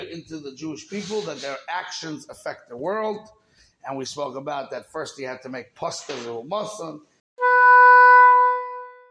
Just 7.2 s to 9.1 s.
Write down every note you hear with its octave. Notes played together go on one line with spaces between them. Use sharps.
B4